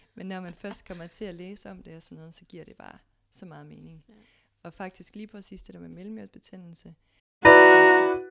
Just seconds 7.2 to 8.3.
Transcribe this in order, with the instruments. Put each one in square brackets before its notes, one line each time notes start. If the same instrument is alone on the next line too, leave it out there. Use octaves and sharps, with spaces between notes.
[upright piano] E4 B4 D5 [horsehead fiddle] F#4 [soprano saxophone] A#5